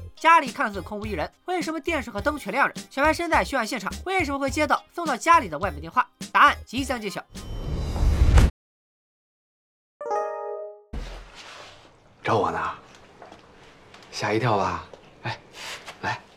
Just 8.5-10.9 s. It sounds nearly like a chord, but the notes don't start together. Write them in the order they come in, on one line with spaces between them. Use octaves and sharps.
D5 A#4 G#4 D#5